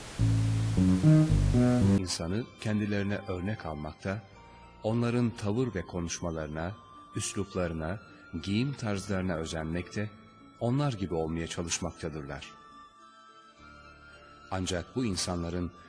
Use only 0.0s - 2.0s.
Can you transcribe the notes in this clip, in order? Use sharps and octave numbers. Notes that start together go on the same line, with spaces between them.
A1
F#2
D#3
G1
B2
G2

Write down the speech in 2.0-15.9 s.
insanı kendilerine örnek almakta, onların tavır ve konuşmalarına, üsluplarına, giyim tarzlarına özenmekte, onlar gibi olmaya çalışmaktadırlar. Ancak bu insanların